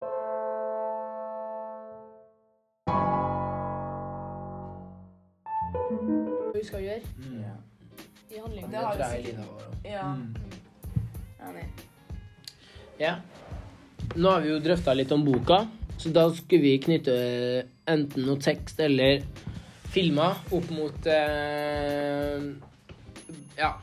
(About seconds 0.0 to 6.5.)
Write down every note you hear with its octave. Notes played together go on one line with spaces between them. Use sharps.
A3 C5
F#1 F#2 G#5 B5 C#6
A5
F2
B4
A3
D#4
B4
A4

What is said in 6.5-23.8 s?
hun skal gjøre Mm. Ja. i handlingen. Det har tror jeg sikkert- ja. Mm. Enig. Ja. Nå har vi jo drøfta litt om boka, så da skulle vi knytte enten noe tekst eller filmer opp mot eh, ja,